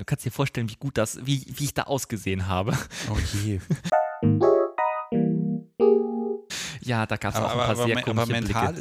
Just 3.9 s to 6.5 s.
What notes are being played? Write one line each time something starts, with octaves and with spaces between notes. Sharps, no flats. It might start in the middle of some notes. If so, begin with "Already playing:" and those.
D#5 F5 F#5 A5
G#2 D#3 A#3
F4 G4 G#4 C#5 D#5 E5
D#5 F#5 A#5 B5 D#6
E3 G3 A#3
A#3 G4 G#4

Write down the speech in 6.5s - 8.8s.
Ja, da gab es Aber, auch ein aber, paar aber, sehr aber komische mental Blicke.